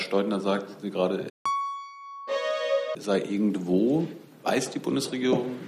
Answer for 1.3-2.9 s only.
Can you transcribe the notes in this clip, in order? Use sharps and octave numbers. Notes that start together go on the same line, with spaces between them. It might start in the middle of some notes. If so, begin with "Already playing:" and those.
C#6
B4 C#5 D#5